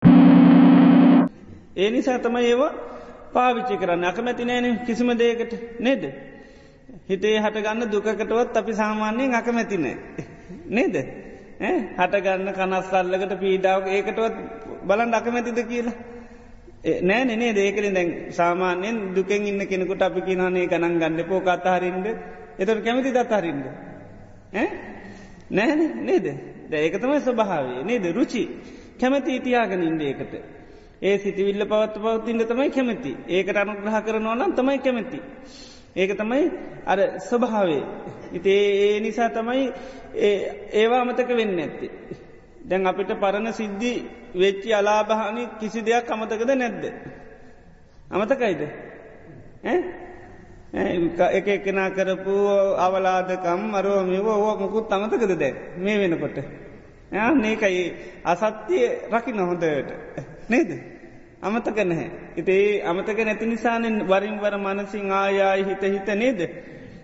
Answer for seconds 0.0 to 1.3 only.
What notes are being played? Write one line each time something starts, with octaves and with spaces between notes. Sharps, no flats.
F3 F#3 B3 C#4